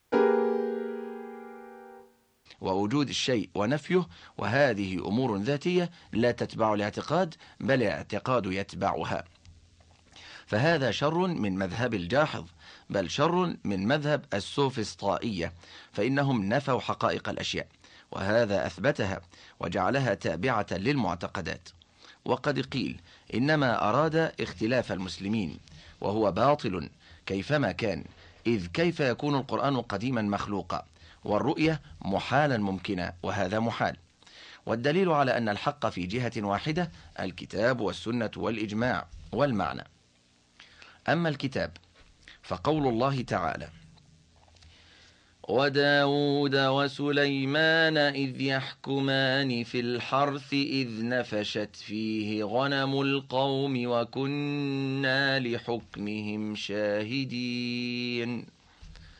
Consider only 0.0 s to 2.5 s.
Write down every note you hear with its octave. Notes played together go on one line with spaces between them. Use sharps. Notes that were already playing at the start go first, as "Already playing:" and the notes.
A#3 G4 G#4 A#4 B4